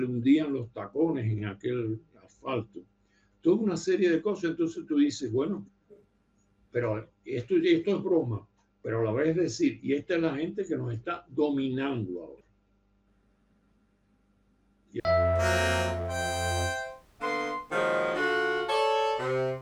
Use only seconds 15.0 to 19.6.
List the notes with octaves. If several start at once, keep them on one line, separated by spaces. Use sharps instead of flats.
F2 E5
F#3 A#3 C4
C5 G5
D3 A#3 B3 C6
A#2 D#3 F3 F#3 G#3
D3 F4 F#4
A4 C#5 D5
C3